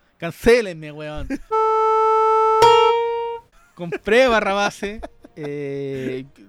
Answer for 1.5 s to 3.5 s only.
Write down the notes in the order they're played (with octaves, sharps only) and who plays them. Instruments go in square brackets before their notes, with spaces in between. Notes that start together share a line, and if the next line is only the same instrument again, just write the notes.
[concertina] A4
[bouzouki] A#4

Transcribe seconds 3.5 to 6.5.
compré Barra Base. eh,